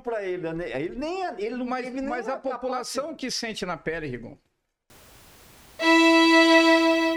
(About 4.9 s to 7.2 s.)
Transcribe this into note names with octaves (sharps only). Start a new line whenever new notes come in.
E4 E5